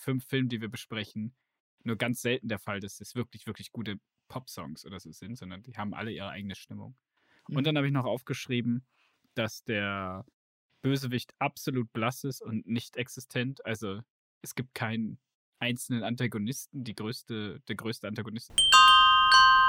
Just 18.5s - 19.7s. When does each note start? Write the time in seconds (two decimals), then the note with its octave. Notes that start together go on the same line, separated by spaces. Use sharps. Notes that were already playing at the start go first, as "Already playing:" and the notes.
18.58 G7
18.72 C6 D#6 G6 F7
18.88 G7
19.32 C6 G6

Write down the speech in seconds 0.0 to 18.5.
fünf Filmen, die wir besprechen, nur ganz selten der Fall, dass es wirklich, wirklich gute Pop-Songs oder so sind, sondern die haben alle ihre eigene Stimmung. Mhm. Und dann habe ich noch aufgeschrieben, dass der Bösewicht absolut blass ist und nicht existent. Also es gibt keinen einzelnen Antagonisten. Die größte, der größte Antagonist